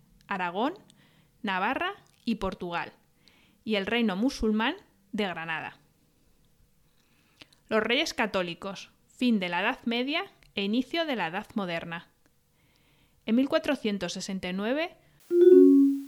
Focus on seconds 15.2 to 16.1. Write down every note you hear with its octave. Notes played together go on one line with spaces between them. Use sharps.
F4
F#4
C#4